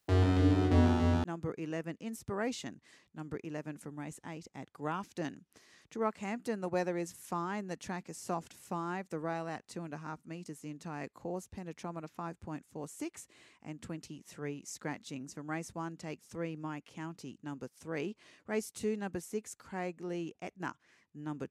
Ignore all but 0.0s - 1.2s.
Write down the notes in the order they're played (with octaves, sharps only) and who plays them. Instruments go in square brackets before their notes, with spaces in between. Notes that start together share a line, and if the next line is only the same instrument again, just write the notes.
[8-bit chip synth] F#2 [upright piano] F#4
[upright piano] C#4
D3
F#4
[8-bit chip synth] F2 [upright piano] B3
[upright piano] B3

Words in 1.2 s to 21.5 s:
number 11, Inspiration. Number 11 from race 8 at Grafton. To Rockhampton, the weather is fine. The track is soft 5. The rail out 2.5 metres the entire course. Penetrometer 5.46 and 23 scratchings. From race 1, take 3, My County. Number 3. Race 2, number 6, Craigley Etna. Number